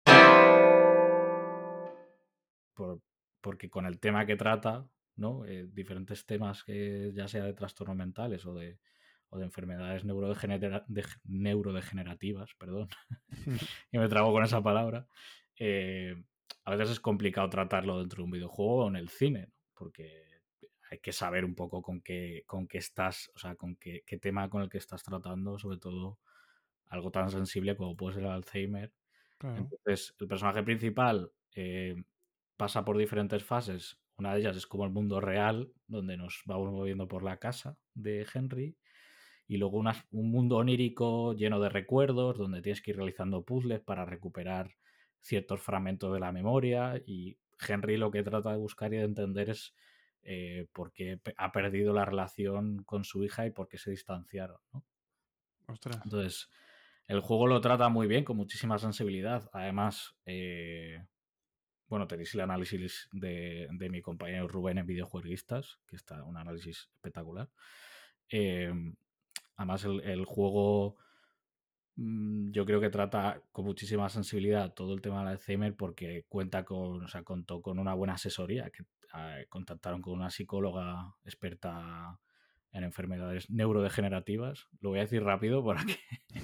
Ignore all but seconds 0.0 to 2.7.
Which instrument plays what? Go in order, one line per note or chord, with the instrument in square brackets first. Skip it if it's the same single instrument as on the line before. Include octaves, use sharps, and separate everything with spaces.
[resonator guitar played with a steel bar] F3 G3 B3 C4 D4 E4